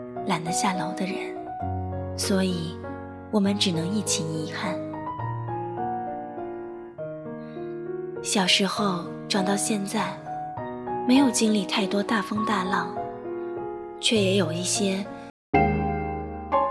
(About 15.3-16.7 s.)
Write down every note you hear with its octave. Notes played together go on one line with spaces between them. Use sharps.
D#2 G#3 F5 G5 C7 E7
C#5 G#5 A5 C6